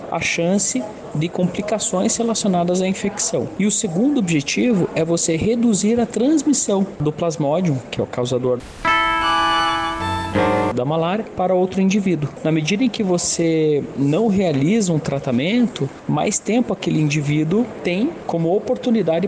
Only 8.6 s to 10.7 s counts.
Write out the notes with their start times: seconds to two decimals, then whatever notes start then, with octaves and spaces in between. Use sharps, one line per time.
8.85 E4 A4
9.23 G#5 D6 F#6
9.98 F#2 A5
10.35 G#2 F#3 D4 A#4 C5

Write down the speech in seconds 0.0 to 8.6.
a chance de complicações relacionadas à infecção. E o segundo objetivo é você reduzir a transmissão do plasmódio, que é o causador